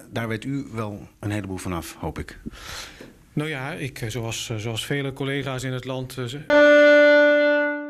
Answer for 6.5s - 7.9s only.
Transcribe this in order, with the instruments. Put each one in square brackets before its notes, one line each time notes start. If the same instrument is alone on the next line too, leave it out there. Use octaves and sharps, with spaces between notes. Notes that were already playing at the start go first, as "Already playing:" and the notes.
Already playing: [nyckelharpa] D4